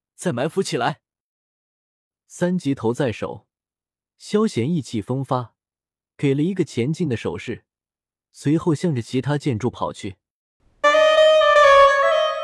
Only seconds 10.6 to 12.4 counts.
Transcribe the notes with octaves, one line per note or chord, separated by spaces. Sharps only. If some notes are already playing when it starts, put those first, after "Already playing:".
D5
D#5
D#5
D5
D5
C#5
C#5
E5
D#5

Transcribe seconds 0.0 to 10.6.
再埋伏起来。三级头在手。萧贤意气风发，给了一个前进的手势，随后向着其他建筑跑去。